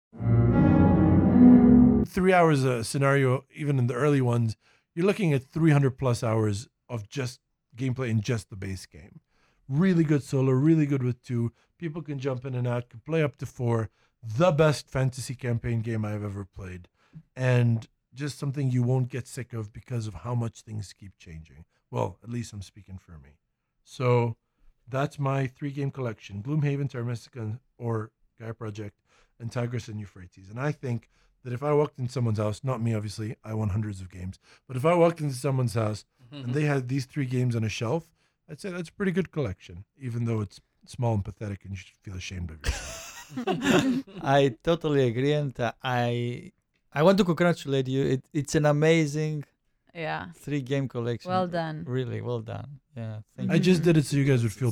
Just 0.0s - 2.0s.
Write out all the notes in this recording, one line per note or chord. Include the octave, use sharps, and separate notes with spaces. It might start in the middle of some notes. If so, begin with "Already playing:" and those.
B1 G2 A#2
F#1 E2 G2 D#3 G3 C#4
A#1 F#2 C3 D#3 E3 G3
B1 G#3 A#3 B3
C#2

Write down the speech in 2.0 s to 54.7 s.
three hours a scenario, even in the early ones, you're looking at 300 plus hours of just gameplay in just the base game. Really good solo, really good with two. People can jump in and out, can play up to four. The best fantasy campaign game I've ever played. And just something you won't get sick of because of how much things keep changing. Well, at least I'm speaking for me. So that's my three game collection Gloomhaven, Terra Mystica, or Gaia Project, and Tigris and Euphrates. And I think that if I walked in someone's house, not me obviously, I won hundreds of games, but if I walked into someone's house and they had these three games on a shelf, I'd say that's a pretty good collection, even though it's small and pathetic and you should feel ashamed of yourself. I totally agree, and uh, I I want to congratulate you. It, it's an amazing Yeah. three game collection. Well done. Really well done. Yeah. Thank I you. just did it so you guys would feel